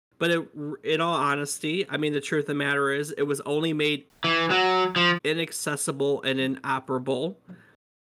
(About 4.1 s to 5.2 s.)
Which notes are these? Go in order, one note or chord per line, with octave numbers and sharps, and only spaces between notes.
E3
F#3
F3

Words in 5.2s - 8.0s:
inaccessible and inoperable.